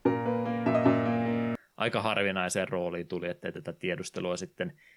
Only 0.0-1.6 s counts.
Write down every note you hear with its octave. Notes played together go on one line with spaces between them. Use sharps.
A#2 A#4
A#3 B4
A#3
A#2 E5
D#5
A#2 E5
A#3
A#3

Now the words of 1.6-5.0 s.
aika harvinaiseen rooliin tuli, että tätä tiedustelua sitten